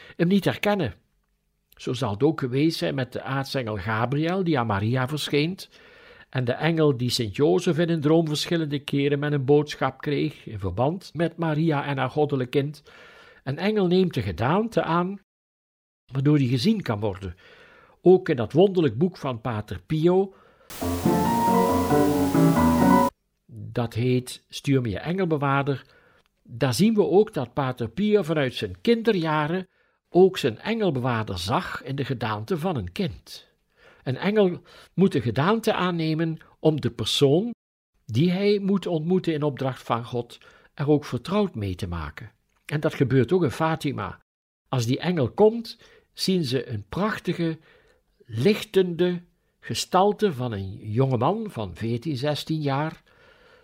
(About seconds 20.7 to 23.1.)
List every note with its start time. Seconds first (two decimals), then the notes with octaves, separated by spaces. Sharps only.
20.81 F2
21.03 D3 F3 A3
21.25 A#2 A#5
21.40 A#5
21.47 F#3 A#3
21.54 B5
21.69 F2
21.90 D3 G3
22.12 F#2
22.34 C#3 E3 G3
22.56 E2 B5
22.78 C#3 F#3 B3 A#5
22.90 B5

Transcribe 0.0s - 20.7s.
hem niet herkennen. Zo zal het ook geweest zijn met de aartsengel Gabriel, die aan Maria verscheen, en de engel die Sint Jozef in een droom verschillende keren met een boodschap kreeg in verband met Maria en haar goddelijk kind. Een engel neemt de gedaante aan, waardoor hij gezien kan worden. Ook in dat wonderlijk boek van Pater Pio,